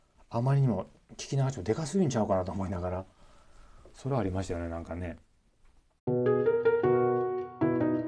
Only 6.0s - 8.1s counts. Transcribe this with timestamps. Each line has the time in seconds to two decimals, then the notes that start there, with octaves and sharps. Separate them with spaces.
6.07 B2
6.26 G#4
6.46 A#4
6.65 A#4
6.83 B2 F#4
7.61 B2 E4
7.81 D#4